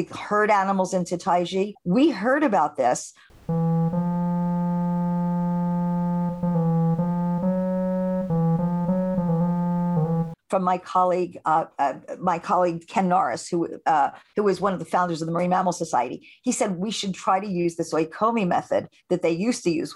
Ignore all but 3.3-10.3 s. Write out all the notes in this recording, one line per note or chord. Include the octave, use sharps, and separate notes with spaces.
E3
F3
F3
E3
F3
F#3
E3
F3
F#3
F3
E3
F3
D#3
E3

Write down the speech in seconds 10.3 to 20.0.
from my colleague, uh, uh, my colleague Ken Norris, who uh, who was one of the founders of the Marine Mammal Society. He said we should try to use this oikomi method that they used to use